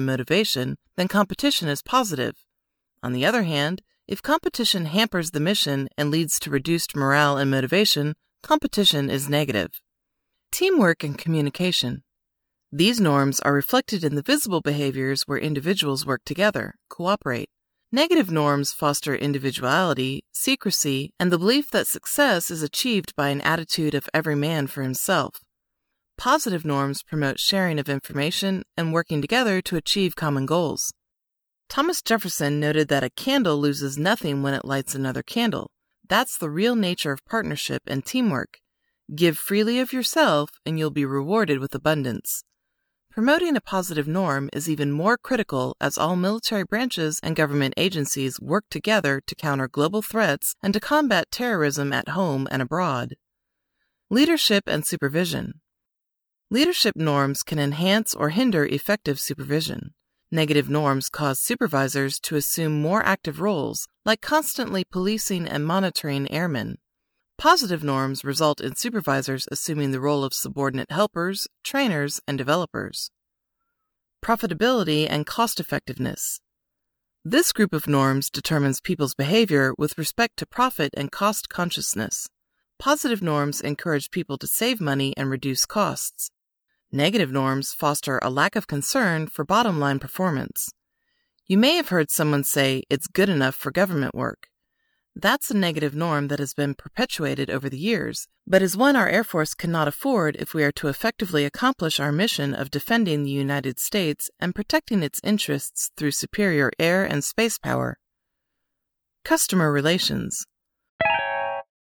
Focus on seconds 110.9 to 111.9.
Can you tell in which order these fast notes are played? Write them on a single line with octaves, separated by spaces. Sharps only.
E5 G#5 A#5 G5 C#5